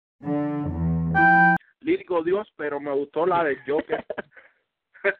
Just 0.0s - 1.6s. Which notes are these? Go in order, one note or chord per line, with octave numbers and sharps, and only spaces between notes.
D3
E2
F3 E4 G5